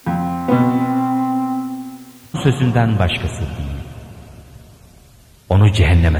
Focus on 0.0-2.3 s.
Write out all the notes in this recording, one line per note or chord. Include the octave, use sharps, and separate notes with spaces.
F2 C4
B2 B3